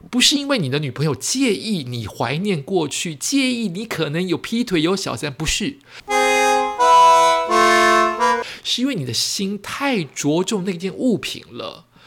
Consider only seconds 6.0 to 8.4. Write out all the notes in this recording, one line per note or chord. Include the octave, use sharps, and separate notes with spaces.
C4 G#4
E4 B4 F#5
A3 F4
A#3 B4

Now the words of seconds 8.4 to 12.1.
是因为你的心太着重那件物品了，